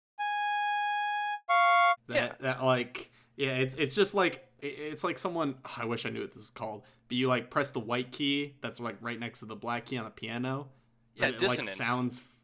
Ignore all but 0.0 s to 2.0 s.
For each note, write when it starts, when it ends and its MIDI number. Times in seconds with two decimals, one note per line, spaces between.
0.19 1.34 80
1.49 1.91 77
1.49 1.91 85